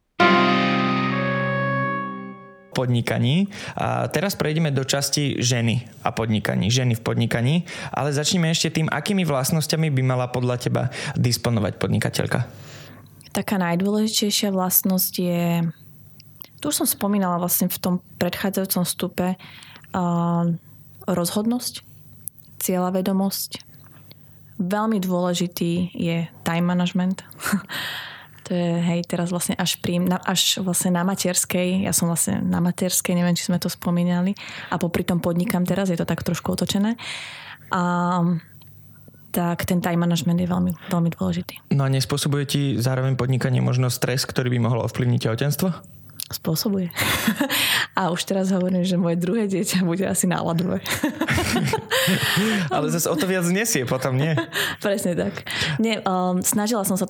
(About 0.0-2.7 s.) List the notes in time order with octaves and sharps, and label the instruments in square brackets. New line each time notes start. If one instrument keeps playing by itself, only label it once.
[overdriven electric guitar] C3 D#4 [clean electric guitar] G3 C4 [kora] F4 [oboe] D#6
[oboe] C#5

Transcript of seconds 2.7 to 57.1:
podnikaní a teraz prejdeme do časti ženy a podnikaní, ženy v podnikaní, ale začneme ešte tým, akými vlastnosťami by mala podľa teba disponovať podnikateľka. Taká najdôležitejšia vlastnosť je tu už som spomínala vlastne v tom predchádzajúcom stupe, rozhodnosť, cieľavedomosť. Veľmi dôležitý je time management. to je, hej, teraz vlastne až, pri, až vlastne na materskej, ja som vlastne na materskej, neviem, či sme to spomínali, a popri tom podnikám teraz, je to tak trošku otočené. A tak ten time management je veľmi, veľmi dôležitý. No a nespôsobuje ti zároveň podnikanie možno stres, ktorý by mohol ovplyvniť tehotenstvo? Spôsobuje. A už teraz hovorím, že moje druhé dieťa bude asi náladové. Ale zase o to viac nesie potom, nie? Presne tak. Nie, um, snažila som sa